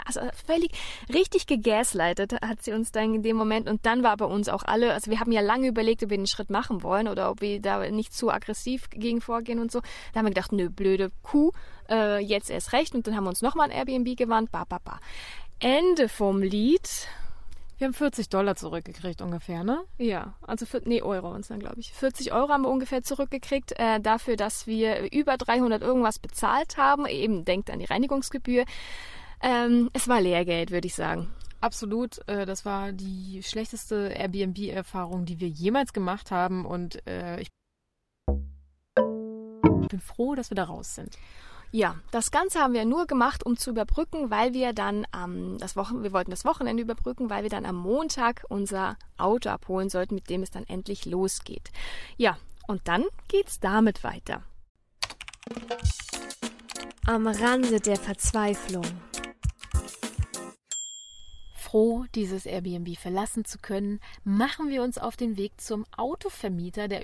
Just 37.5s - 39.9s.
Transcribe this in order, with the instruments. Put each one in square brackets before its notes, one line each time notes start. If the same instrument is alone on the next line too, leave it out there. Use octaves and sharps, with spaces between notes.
[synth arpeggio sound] C#2
[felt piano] A3 [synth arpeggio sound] C5 D5 B5
[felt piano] A1 F#2 D#3 [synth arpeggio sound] D#4 E4 A4